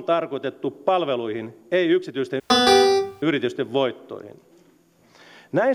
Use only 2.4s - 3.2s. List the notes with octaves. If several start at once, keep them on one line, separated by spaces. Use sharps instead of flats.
B3
G4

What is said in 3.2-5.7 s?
yritysten voittoihin. Näin